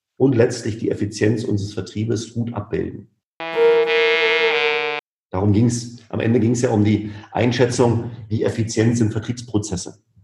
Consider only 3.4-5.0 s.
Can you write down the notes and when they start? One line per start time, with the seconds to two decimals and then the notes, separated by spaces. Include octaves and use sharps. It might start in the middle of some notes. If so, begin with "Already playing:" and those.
Already playing: E3
3.54 A#4
3.86 E3 A#4
4.52 D3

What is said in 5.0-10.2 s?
Darum ging es, am Ende ging es ja um die Einschätzung, wie effizient sind Vertriebsprozesse.